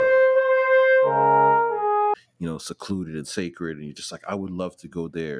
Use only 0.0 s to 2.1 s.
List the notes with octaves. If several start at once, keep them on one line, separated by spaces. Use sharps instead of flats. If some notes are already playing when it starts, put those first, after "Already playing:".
Already playing: C5
C5
C#3 G#3 A#4
G#4